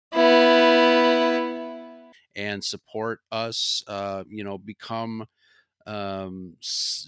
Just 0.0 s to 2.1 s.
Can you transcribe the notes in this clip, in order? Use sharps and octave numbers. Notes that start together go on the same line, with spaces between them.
B3 E4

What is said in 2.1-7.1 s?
and support us, uh, you know, become, um,